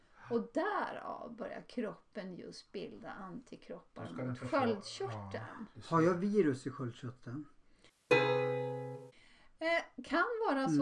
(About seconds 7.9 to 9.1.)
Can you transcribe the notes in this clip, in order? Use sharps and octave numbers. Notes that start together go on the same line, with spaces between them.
C3 G#4 B4